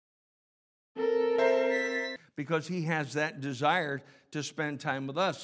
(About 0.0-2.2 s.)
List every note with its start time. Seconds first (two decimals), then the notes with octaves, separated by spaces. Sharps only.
0.97 C4 A4 A#4
1.38 C5 E5
1.71 A6 B6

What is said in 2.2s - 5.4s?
because He has that desire to spend time with us.